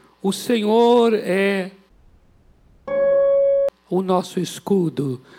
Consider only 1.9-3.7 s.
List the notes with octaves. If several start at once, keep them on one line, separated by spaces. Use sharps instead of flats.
C#5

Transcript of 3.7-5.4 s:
o nosso escudo,